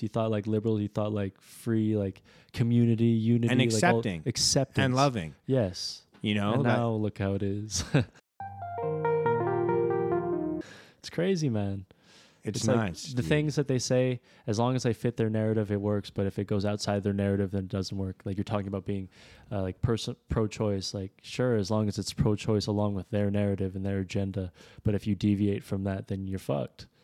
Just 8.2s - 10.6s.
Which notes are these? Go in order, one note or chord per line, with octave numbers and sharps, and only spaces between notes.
G2 G5
F5
A#4
D#3 C5
A#4
A#2 A#4
F4
G4
F3 A#4
G4
D#2 F4
D#4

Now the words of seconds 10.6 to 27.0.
it's crazy, man. it's, like the things that they say, as long as they fit their narrative, it works. But if it goes outside their narrative, then it doesn't work. Like you're talking about being uh, like person pro-choice. Like sure, as long as it's pro-choice along with their narrative and their agenda. But if you deviate from that, then you're fucked.